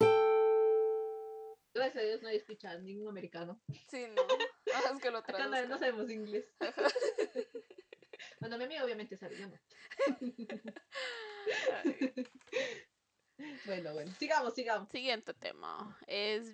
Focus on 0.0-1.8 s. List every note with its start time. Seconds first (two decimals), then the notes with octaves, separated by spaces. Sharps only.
0.01 A4 G5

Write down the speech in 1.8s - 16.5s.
Gracias a Dios no hay escuchado ningún americano. Sí, no. Ah, es que lo Acá no, no, sabemos inglés. bueno, mi amigo obviamente sabe, yo no. Bueno, bueno, sigamos, sigamos. Siguiente tema es